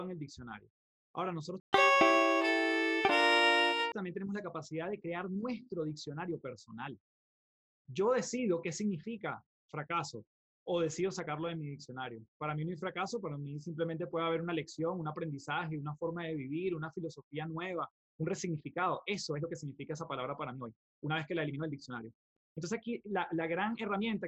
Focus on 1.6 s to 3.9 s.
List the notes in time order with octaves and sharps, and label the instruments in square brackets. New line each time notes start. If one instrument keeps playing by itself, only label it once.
[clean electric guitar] G4 [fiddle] C#5
[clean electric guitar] E4 G4
[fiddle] A4
[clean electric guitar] G4
[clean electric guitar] D4 F4 [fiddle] A#4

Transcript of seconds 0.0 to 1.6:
en el diccionario. Ahora, nosotros